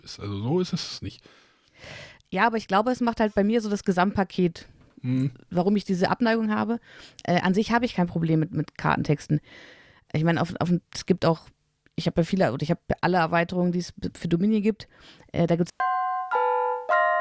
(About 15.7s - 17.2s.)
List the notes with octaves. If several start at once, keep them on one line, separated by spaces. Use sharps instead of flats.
F#5 C6 G6
B4 G#5 A5 B5 F6
D#5 F5 C6 F6 A#6